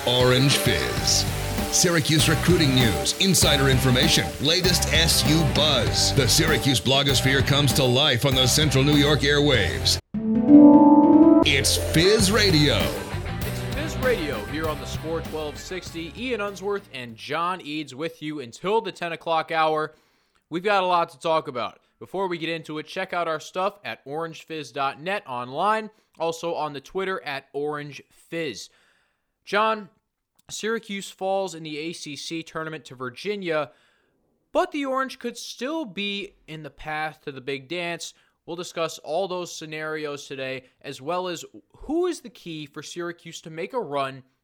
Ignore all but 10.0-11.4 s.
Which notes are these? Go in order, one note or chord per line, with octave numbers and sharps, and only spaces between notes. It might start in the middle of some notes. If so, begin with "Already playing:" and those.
A3
B3
D4
C#4
D#4
E4
D#4
E4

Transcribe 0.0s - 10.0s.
Orange Fizz. Syracuse recruiting news, insider information, latest SU buzz. The Syracuse blogosphere comes to life on the Central New York airwaves.